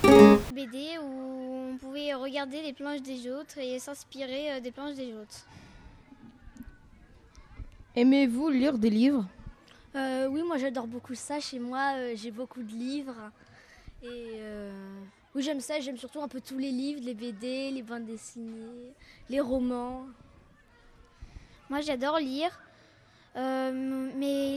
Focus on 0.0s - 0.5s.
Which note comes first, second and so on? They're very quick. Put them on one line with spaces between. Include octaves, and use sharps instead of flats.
G4 C#4 G#4 A#3 G#3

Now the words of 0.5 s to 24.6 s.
BD où on pouvait regarder les planches des autres et s'inspirer euh, des planches des autres. Aimez-vous lire des livres? Euh, oui, moi j'adore beaucoup ça. Chez moi, euh, j'ai beaucoup de livres. Et euh, oui, j'aime ça. J'aime surtout un peu tous les livres, les BD, les bandes dessinées, les romans. Moi j'adore lire. Mes